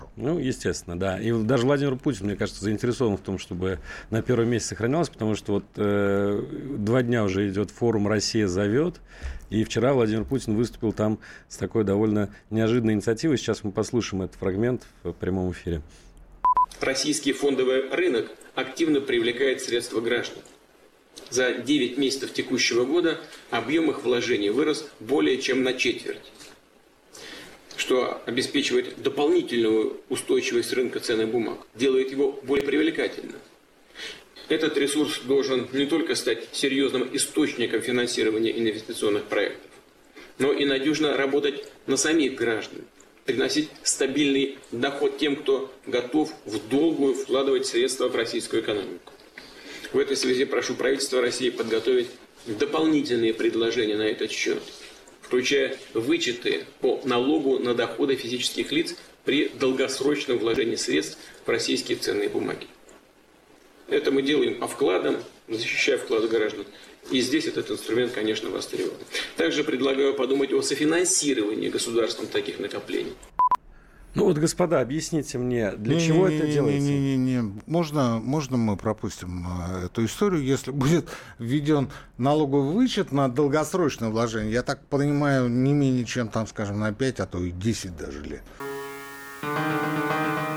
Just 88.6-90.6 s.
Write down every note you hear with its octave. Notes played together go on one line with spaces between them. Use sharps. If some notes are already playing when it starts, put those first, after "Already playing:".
Already playing: C#3
D3
D#3
D3
D#3
D3
D#3
D3
D#3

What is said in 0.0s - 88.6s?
Ну, естественно, да. И даже Владимир Путин, мне кажется, заинтересован в том, чтобы на первом месте сохранялось, потому что вот э, два дня уже идет форум «Россия зовет», и вчера Владимир Путин выступил там с такой довольно неожиданной инициативой. Сейчас мы послушаем этот фрагмент в прямом эфире. Российский фондовый рынок активно привлекает средства граждан. За 9 месяцев текущего года объем их вложений вырос более чем на четверть что обеспечивает дополнительную устойчивость рынка ценных бумаг, делает его более привлекательным. Этот ресурс должен не только стать серьезным источником финансирования инвестиционных проектов, но и надежно работать на самих граждан, приносить стабильный доход тем, кто готов в долгую вкладывать средства в российскую экономику. В этой связи прошу правительство России подготовить дополнительные предложения на этот счет, включая вычеты по налогу на доходы физических лиц при долгосрочном вложении средств в российские ценные бумаги. Это мы делаем по вкладам, защищая вклады граждан. И здесь этот инструмент, конечно, востребован. Также предлагаю подумать о софинансировании государством таких накоплений. Ну вот, господа, объясните мне, для не, чего не, это не, делается? Не-не-не, можно, можно мы пропустим а, эту историю, если будет введен налоговый вычет на долгосрочное вложение, я так понимаю, не менее чем, там, скажем, на 5, а то и 10 даже лет,